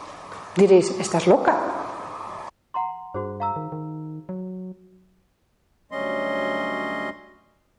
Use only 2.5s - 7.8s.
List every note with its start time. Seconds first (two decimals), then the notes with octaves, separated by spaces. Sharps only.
2.74 F#5 A#5 C6
3.14 G2 F#4 G#4 C5
3.40 F5 A#5 E6
3.56 D#3
3.72 D#3
4.29 F#3
5.92 D2 F#3 G3 C#4 D#5 C6